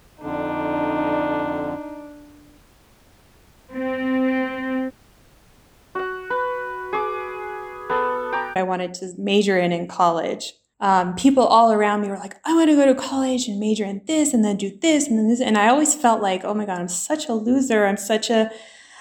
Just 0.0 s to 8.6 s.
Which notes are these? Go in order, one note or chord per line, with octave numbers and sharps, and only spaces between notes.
F2 D3 D4 D#4
C4
F#4 F#5
B4
G#4 D6
B3 A4
G5 A#5 D6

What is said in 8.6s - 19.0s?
I wanted to major in in college. Um, people all around me were like, I want to go to college and major in this and then do this and then this. And I always felt like, oh my God, I'm such a loser. I'm such a,